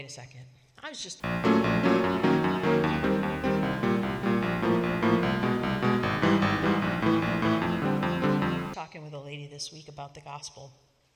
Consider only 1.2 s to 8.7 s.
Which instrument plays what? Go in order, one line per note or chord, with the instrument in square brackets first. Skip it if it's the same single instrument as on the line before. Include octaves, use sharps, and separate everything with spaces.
[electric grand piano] A#1
A#2 F#3 A3 C#4
A#1
A#2 F#3 A3 C#4
F#2
D#3 F#3 A#3 C#4
F#2
D#3 F#3 A#3 C#4
D#2
D#3 G3 C4
D#2
D#3 G3 C4
C2
A#2 G3
C2
A#2 G3
A#1
A2 F3 A#3
A#1
A2 F3 A#3
C2
B2 G#3
C2
B2 G#3
G#1
G#2 E3 G3
G#1
G#2 E3 G3
A#1
A2 E3
A#1
A2 E3
F2
D3 G3 C4
F2
D3 G3 C4
F2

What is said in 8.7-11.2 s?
talking with a lady this week about the gospel,